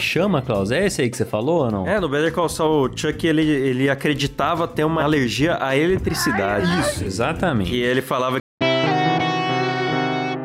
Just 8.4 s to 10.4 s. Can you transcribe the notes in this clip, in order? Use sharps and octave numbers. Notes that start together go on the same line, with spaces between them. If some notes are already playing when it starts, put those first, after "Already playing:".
C3 E4
D#3 G4
F#4
E3
F#4
C3
D#3
C3